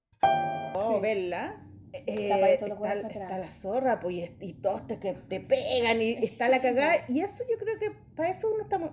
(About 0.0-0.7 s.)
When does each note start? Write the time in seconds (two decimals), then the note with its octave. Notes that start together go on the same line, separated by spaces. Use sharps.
0.23 G5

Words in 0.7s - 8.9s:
o Sí. verla, eh, está, está la zorra, pues, y, y todos te, que te pegan, y está la cagada, y eso yo creo que para eso uno está,